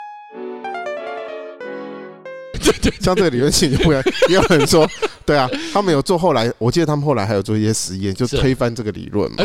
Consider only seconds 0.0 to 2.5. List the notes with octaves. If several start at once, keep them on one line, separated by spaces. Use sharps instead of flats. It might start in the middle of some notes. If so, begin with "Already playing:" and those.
Already playing: G#5
F#3 B3 D4 F#4 A4
G5
F5
D5
C#4 F4 A4 D5 E5
F5
E5
D#5
E3 G#3 C#4 F#4 B4
C5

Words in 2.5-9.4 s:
对对，像这个理论性就不一样。也有人说，对啊，他们有做后来，我记得他们后来还有做一些实验，就推翻这个理论嘛。